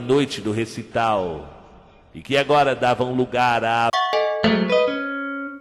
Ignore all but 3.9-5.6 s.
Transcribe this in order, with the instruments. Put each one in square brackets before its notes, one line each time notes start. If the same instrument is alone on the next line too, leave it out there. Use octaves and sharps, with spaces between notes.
[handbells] E5 F#5 C#6
A4 D#5 G#5
[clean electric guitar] F#3 G#3 A3 [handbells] C5
[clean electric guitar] B4 D#5
C#4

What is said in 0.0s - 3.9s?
noite do recital e que agora davam lugar à